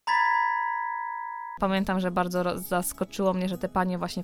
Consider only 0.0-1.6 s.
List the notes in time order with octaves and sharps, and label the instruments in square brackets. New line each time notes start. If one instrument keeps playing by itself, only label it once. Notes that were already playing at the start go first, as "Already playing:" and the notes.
[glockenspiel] A#5 B5 G#6 A6 B6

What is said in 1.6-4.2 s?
pamiętam, że bardzo zaskoczyło mnie, że te panie właśnie